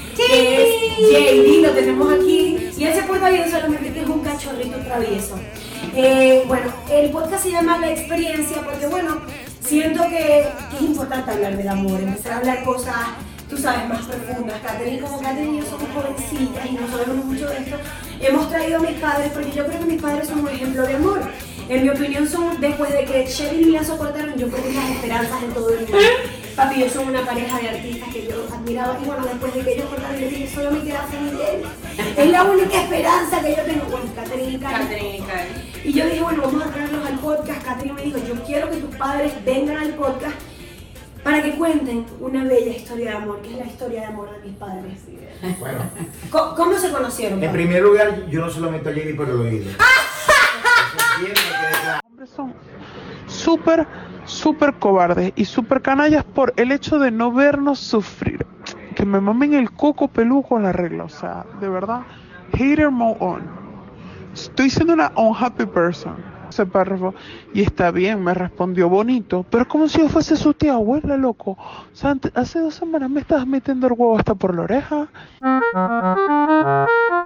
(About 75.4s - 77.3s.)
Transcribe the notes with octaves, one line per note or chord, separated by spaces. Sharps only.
C4
A#4
F#3
A#3
F#3
G4
D4
D#4
C#3
A#4
F4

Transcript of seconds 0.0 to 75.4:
que es JD, lo tenemos aquí, y él se porta bien solamente que es un cachorrito travieso. Eh, bueno, el podcast se llama La Experiencia porque, bueno, siento que es importante hablar del amor, empezar a hablar cosas tú sabes, más profundas. Catherine, como Catherine y yo somos jovencitas y no sabemos mucho de esto, hemos traído a mis padres porque yo creo que mis padres son un ejemplo de amor. En mi opinión son, después de que Shelly y Lazo cortaron, yo perdí las esperanzas en todo el mundo. Papi, yo soy una pareja de artistas que yo admiraba y bueno, después de que ellos cortaron, yo dije, solo me queda Miguel. Es la única esperanza que yo tengo. Bueno, Catherine y. Catherine. Y yo dije, bueno, vamos a traerlos al podcast. Catherine me dijo, yo quiero que tus padres vengan al podcast para que cuenten una bella historia de amor, que es la historia de amor de mis padres. Bueno, ¿Cómo, cómo se conocieron? en primer lugar, yo no se lo meto a Jenny por el oído. Claro. hombres son súper, súper cobardes y súper canallas por el hecho de no vernos sufrir. Que me mamen el coco peludo con la regla, o sea, de verdad, hater mode on. Estoy siendo una unhappy person. Ese párrafo, y está bien, me respondió bonito, pero como si yo fuese su tía abuela, loco. O sea, hace dos semanas me estabas metiendo el huevo hasta por la oreja,